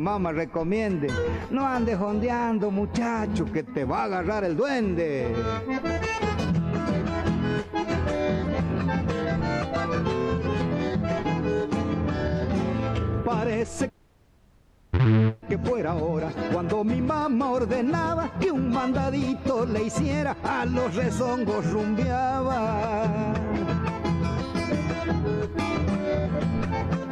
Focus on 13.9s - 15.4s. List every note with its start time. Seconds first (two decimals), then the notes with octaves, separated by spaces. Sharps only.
14.93 F2
14.99 C3
15.05 A2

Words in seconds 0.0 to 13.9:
mamá recomiende, no andes jondeando muchacho que te va a agarrar el duende. Parece